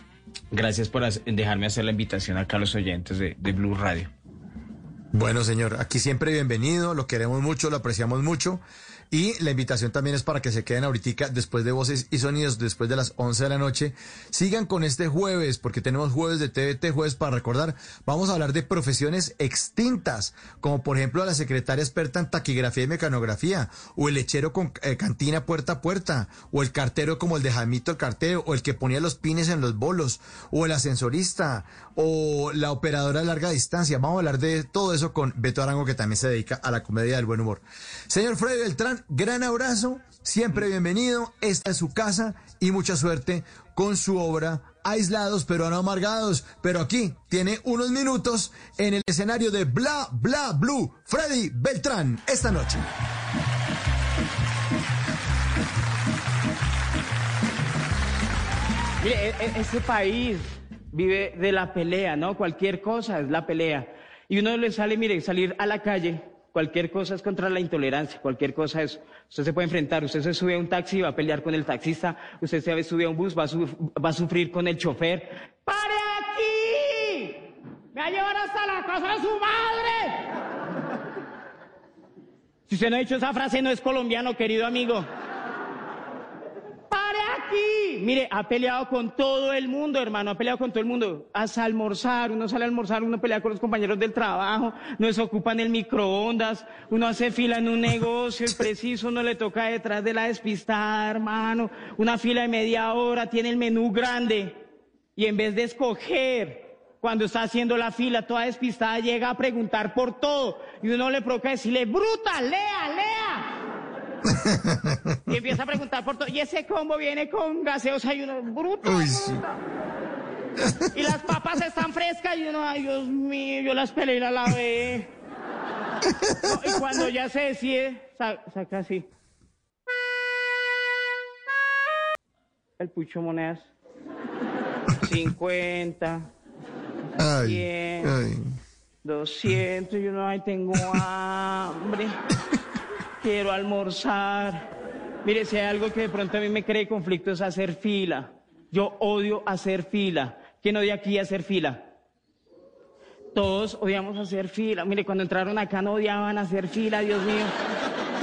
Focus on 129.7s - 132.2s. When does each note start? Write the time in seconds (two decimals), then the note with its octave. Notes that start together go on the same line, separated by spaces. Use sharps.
129.89 B4
131.48 C#5
131.87 D#5